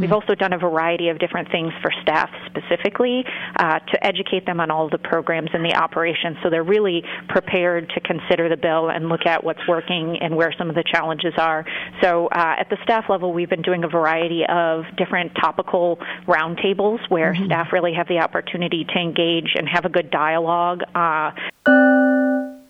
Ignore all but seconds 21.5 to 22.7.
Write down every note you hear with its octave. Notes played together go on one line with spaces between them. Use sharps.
C4 D5 F#6